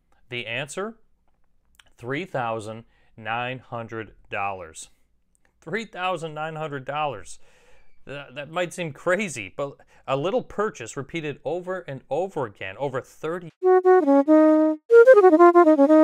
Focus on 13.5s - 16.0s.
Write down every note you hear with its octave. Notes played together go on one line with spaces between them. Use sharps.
F#4
F#4
D#4
C#4
D#4
A#4
C5
G#4
F#4
D#4
F4
F4
D#4
C#4
D#4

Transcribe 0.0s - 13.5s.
The answer $3,900. $3,900. That might seem crazy, but a little purchase repeated over and over again over 30